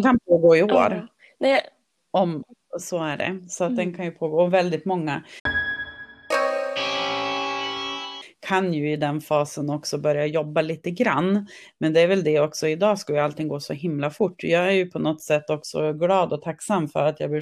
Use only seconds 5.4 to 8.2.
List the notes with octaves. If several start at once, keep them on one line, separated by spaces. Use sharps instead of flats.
G#6
C4 C#5 D#5
C#4 E4 G4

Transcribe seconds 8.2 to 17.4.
kan ju i den fasen också börja jobba lite grann. Men det är väl det också, idag ska ju allting gå så himla fort. Jag är ju på något sätt också glad och tacksam för att jag blev